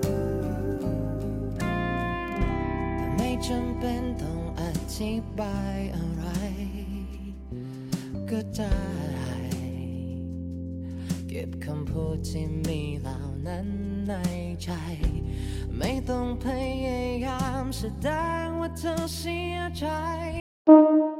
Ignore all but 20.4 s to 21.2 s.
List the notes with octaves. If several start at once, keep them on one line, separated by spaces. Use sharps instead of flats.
D#4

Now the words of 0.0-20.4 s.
ไม่จำเป็นต้องอธิบายอะไรก็ได้เก็บคำพูดที่มีเหล่านั้นในใจไม่ต้องพยายามแสดงว่าเธอเสียใจ